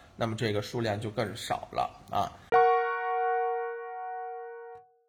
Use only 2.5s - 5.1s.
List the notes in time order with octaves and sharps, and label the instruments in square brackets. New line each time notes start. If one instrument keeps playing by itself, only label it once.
[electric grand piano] A#4 F#5 C#6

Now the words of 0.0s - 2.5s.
那么这个数量就更少了啊。